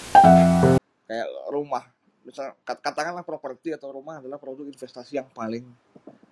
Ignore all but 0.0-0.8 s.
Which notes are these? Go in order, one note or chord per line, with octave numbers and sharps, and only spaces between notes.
G5
F2 E5 F#5
C3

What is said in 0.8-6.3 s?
Kayak rumah misal kat- katakanlah properti atau rumah adalah produk investasi yang paling